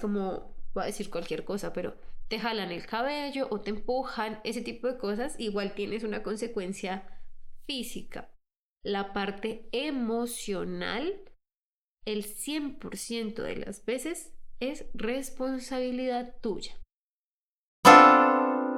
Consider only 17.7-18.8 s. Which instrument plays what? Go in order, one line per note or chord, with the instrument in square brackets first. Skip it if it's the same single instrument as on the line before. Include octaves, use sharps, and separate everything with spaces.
[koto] B3 C4 D4 F4 A4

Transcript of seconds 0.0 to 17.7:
Como voy a decir cualquier cosa, pero te jalan el cabello o te empujan, ese tipo de cosas, igual tienes una consecuencia física. La parte emocional, el 100% de las veces es responsabilidad tuya.